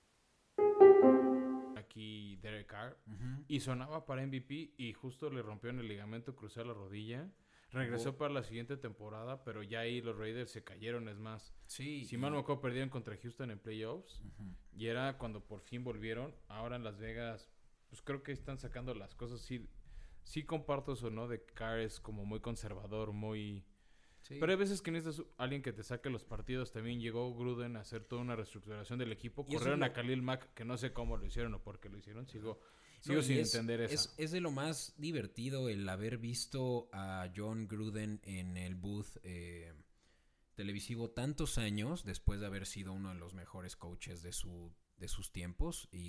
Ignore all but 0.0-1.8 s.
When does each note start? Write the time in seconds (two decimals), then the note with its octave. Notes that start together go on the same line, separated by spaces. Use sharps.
0.58 G#4
0.80 G4
1.02 C4